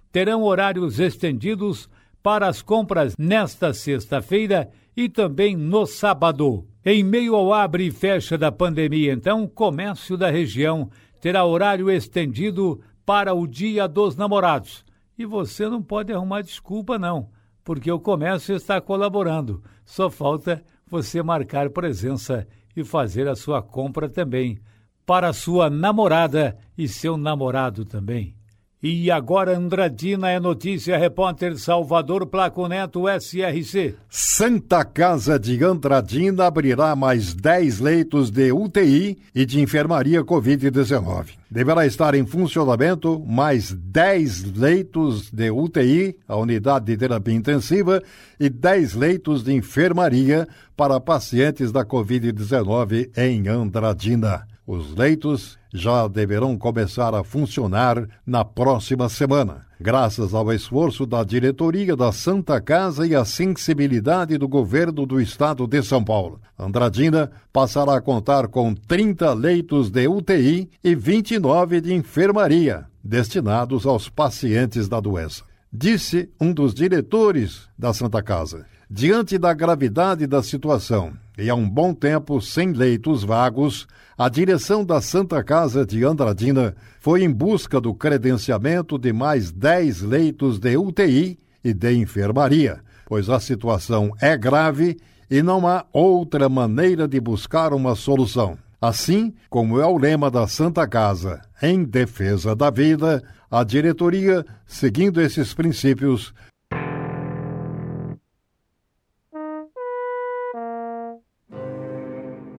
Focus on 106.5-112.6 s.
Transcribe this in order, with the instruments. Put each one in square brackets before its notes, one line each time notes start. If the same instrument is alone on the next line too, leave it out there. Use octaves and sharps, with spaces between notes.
[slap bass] E1 D3
[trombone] D#4
B4
A#3
[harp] G#1 C#2 B4 [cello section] C3 [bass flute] C5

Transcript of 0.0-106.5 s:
terão horários estendidos para as compras nesta sexta-feira e também no sábado. Em meio ao abre e fecha da pandemia, então, o comércio da região terá horário estendido para o Dia dos Namorados. E você não pode arrumar desculpa, não, porque o comércio está colaborando. Só falta você marcar presença e fazer a sua compra também para sua namorada e seu namorado também. E agora Andradina é notícia, repórter Salvador Placo Neto, SRC. Santa Casa de Andradina abrirá mais 10 leitos de UTI e de enfermaria Covid-19. Deverá estar em funcionamento mais 10 leitos de UTI, a unidade de terapia intensiva, e 10 leitos de enfermaria para pacientes da Covid-19 em Andradina. Os leitos já deverão começar a funcionar na próxima semana, graças ao esforço da diretoria da Santa Casa e à sensibilidade do governo do estado de São Paulo. Andradina passará a contar com 30 leitos de UTI e 29 de enfermaria, destinados aos pacientes da doença. Disse um dos diretores da Santa Casa. Diante da gravidade da situação e há um bom tempo sem leitos vagos, a direção da Santa Casa de Andradina foi em busca do credenciamento de mais 10 leitos de UTI e de enfermaria, pois a situação é grave e não há outra maneira de buscar uma solução. Assim como é o lema da Santa Casa, em defesa da vida, a diretoria, seguindo esses princípios,